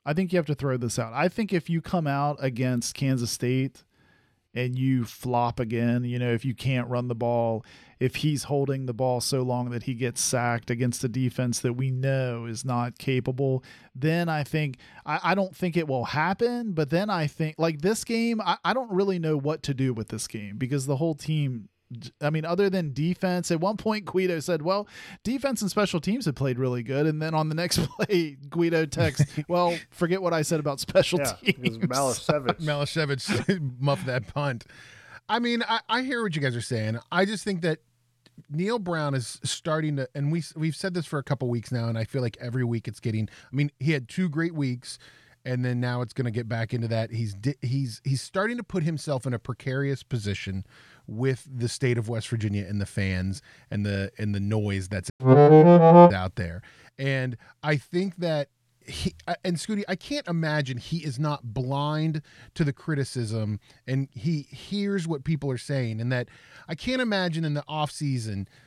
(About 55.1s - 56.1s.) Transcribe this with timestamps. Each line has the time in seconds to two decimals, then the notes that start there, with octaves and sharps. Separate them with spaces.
55.23 C3
55.31 D3
55.46 D#3
55.61 F3
55.75 E3
55.90 F3